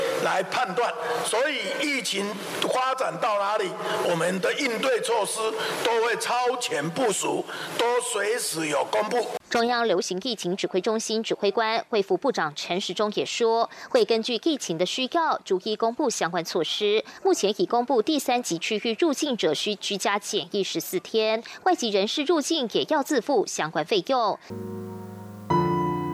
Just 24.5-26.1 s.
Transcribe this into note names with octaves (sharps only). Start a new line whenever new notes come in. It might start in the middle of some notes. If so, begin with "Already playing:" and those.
Already playing: G#2 F#3 A#3
F2 D3 F3 B5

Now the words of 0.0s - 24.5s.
来判断。所以疫情发展到哪里，我们的应对措施都会超前部署，都随时有公布。中央流行疫情指挥中心指挥官、卫副部长陈时中也说，会根据疫情的需要，逐一公布相关措施。目前已公布第三级区域入境者需居家检疫十四天，外籍人士入境也要自付相关费用。